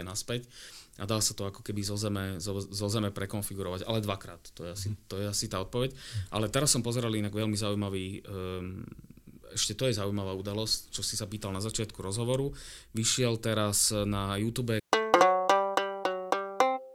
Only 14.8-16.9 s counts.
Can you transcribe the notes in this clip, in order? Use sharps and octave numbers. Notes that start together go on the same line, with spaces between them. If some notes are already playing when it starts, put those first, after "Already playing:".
A3
F3
F#3
G3
G3
F#3
G3
C4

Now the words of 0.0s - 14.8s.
naspäť a dá sa to ako keby zo zeme, zo, zo zeme prekonfigurovať, ale dvakrát, to je, asi, to je asi tá odpoveď. Ale teraz som pozeral inak veľmi zaujímavý, um, ešte to je zaujímavá udalosť, čo si sa pýtal na začiatku rozhovoru. Vyšiel teraz na YouTube,